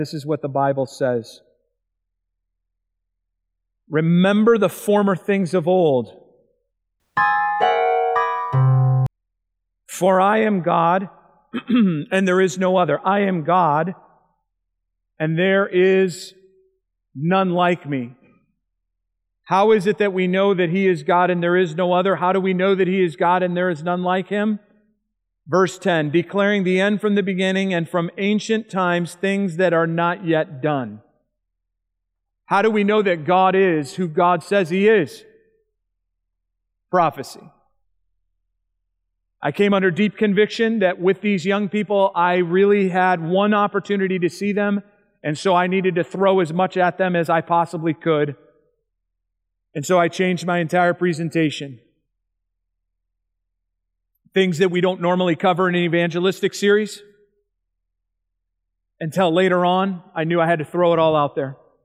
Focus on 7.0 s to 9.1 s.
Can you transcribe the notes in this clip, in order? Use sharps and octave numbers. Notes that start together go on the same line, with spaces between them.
G#5 C6 D#6 E6 G#6 A6
A#4 C#5 E5 F#5 G5
B5 D6 D#6 G#6 A#6
C3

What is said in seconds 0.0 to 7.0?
This is what the Bible says. Remember the former things of old.